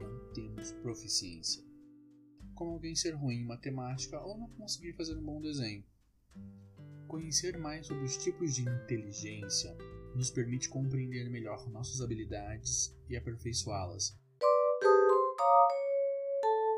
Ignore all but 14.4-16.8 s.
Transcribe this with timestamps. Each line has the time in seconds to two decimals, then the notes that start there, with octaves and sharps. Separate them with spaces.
14.41 B4 D5 C6 D6
14.81 G4 G#4 B4 C5 A5 D#6
15.09 C5 C6
15.38 C#5 F5 A#5 D6 D#6
15.70 C#5
16.43 A4 A5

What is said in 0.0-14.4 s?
não temos proficiência. Como alguém ser ruim em matemática ou não conseguir fazer um bom desenho. Conhecer mais sobre os tipos de inteligência nos permite compreender melhor nossas habilidades e aperfeiçoá-las,